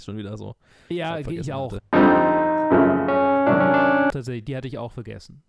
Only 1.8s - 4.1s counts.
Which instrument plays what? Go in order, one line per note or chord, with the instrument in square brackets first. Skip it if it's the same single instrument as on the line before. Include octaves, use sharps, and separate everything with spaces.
[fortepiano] F2 D3 G3 C4 [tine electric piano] D#4
[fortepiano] F#2 C#3 F3 A3
[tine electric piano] C#4
[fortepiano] C3 D#3 F#3 [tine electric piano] D4
[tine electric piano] C#4
D4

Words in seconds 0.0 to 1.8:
schon wieder so. Ja, ich auch hatte.